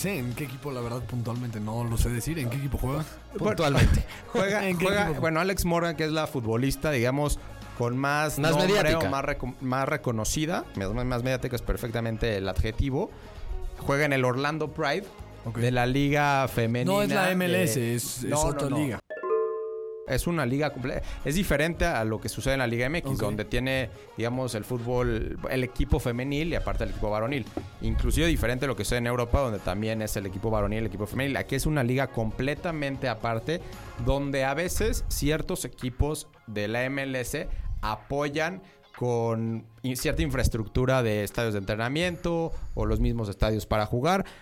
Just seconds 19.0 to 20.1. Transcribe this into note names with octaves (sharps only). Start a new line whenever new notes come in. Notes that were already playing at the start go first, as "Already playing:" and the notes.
D#5
B4
F#4
A4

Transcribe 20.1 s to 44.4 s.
Es una liga completa. Es diferente a lo que sucede en la Liga MX, donde tiene, digamos, el fútbol, el equipo femenil y aparte el equipo varonil. Inclusive diferente a lo que sucede en Europa, donde también es el equipo varonil y el equipo femenil. Aquí es una liga completamente aparte, donde a veces ciertos equipos de la MLS apoyan con cierta infraestructura de estadios de entrenamiento o los mismos estadios para jugar.